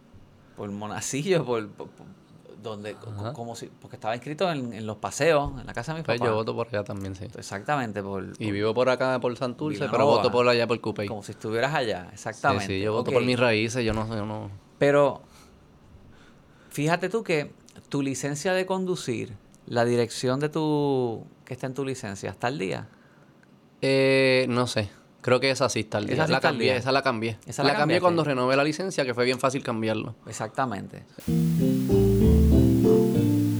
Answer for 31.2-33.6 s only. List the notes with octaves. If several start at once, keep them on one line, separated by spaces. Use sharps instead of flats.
F2 E3 A#3
C3 G3 C4
A1 A2 G3 D4 G4
D2 C3 E3 A3
A#2 G3 C4 E4
C3 G3 A#3 F4 A4
A2 F3 A#3 D4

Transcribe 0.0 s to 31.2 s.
por Monacillo, por, donde, Ajá. como si, porque estaba inscrito en, en los paseos, en la casa de mis Pues papás. yo voto por allá también, sí. Exactamente, por, Y vivo por acá, por Santurce, pero voto por allá por Cupey. como si estuvieras allá, Sí, exactamente. sí, yo voto por mis raíces, yo no sé, yo no... Pero fíjate tú que tu licencia de conducir, la dirección de tu que está en tu licencia, ¿está al día? Eh, no sé. Creo que esa sí está al día. Esa sí la está cambié, día. esa la cambié. Esa la, la cambié cambiaste. cuando renové la licencia, que fue bien fácil cambiarlo. Exactamente.